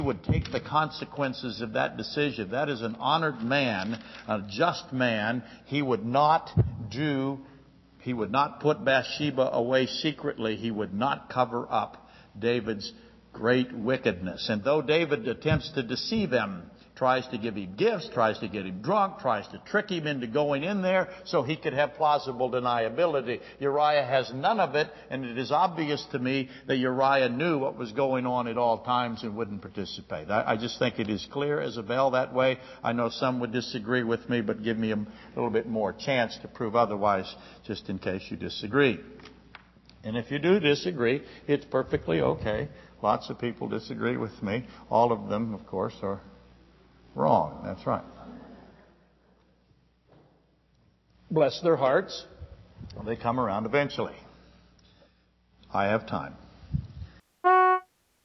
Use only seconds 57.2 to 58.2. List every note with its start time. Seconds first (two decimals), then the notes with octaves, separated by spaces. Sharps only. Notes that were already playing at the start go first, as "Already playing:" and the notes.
57.45 F#4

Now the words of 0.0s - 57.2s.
would take the consequences of that decision. That is an honored man, a just man. He would not do, he would not put Bathsheba away secretly. He would not cover up David's great wickedness. And though David attempts to deceive him, tries to give him gifts, tries to get him drunk, tries to trick him into going in there so he could have plausible deniability. Uriah has none of it, and it is obvious to me that Uriah knew what was going on at all times and wouldn't participate. I, I just think it is clear as a bell that way. I know some would disagree with me, but give me a little bit more chance to prove otherwise, just in case you disagree. And if you do disagree, it's perfectly okay. Lots of people disagree with me. All of them, of course, are Wrong. That's right. Bless their hearts. They come around eventually. I have time.